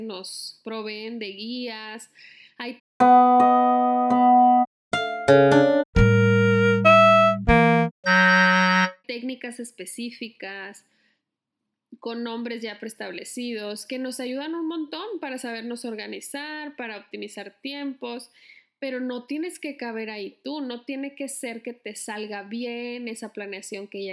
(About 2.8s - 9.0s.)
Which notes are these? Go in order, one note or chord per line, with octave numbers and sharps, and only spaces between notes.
B3
D#5
B3
F5
C#3
D4
A2 G3 A#4
E5
E3 A#3
F#3 G6 A#6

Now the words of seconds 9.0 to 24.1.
técnicas específicas con nombres ya preestablecidos que nos ayudan un montón para sabernos organizar, para optimizar tiempos, pero no tienes que caber ahí tú, no tiene que ser que te salga bien esa planeación que ya